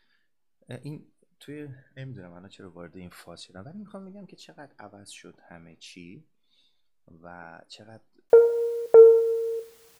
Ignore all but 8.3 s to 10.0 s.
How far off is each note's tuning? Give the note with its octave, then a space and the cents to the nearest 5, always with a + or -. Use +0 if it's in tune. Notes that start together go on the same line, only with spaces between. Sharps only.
A#4 +5
A#4 -35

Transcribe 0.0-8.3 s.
این توی نمی‌دونم الان چرا وارد این فاز شدم ولی می‌خوام بگم که چقدر عوض شد همه چی و چقدر